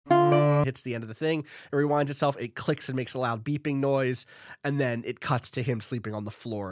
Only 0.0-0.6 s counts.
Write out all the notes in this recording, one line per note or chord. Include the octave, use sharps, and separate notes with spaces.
D3 F4
D5